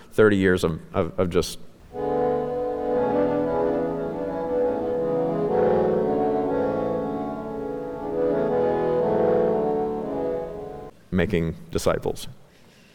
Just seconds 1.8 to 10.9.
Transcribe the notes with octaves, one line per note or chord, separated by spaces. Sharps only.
D2 D3 G#3 B3
D2 D3
E2 B2 A3 C#4
B3 D4
B3 D4
E2 C#3 E3 C#4 E4
B3 D4
F#2 E3 A3 C#4
B3 D4
C#4 E4
G#2 E3 B3 D4
A3 C#4
G#3 B3
E2 C#3 E3 G#3
F#3
G#3
G#2 E3 F#3 A3
F#2 D3
G#2 E3 A3 C#4
F#2 D3
D2 C#3 E3
E2 C#3 E3 B3 D4
B3 D4
A3 C#4
E2 B2 G#3 B3
G#2 E3 F#3 A3
D2 D3
F#2 C#3 E3 G#3
D2 D3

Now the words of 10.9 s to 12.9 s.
making disciples.